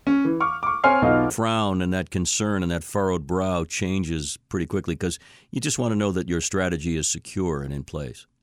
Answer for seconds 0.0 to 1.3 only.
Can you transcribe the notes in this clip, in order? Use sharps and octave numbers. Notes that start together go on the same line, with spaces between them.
C#4
E3
C#6 D6 F6
C#6 D6
C4 C#5 G#5 C6 F6 C7
B1 B2 D#4 F4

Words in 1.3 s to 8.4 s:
frown and that concern and that furrowed brow changes pretty quickly because you just want to know that your strategy is secure and in place.